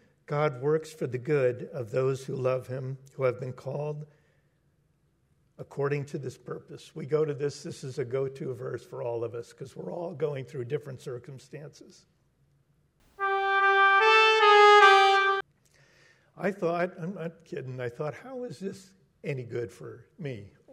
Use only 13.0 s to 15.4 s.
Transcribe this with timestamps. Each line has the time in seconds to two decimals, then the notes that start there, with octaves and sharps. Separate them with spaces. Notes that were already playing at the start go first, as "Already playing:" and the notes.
13.21 G4
13.61 G4
14.00 A4
14.41 G#4
14.81 G4